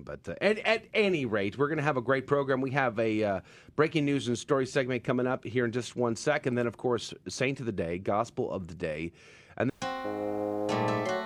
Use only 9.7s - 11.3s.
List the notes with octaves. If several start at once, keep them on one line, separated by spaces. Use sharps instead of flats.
C4 F#4
G#2
A#2 G3 A3
G4 A4 E5
F#3 F#4 C6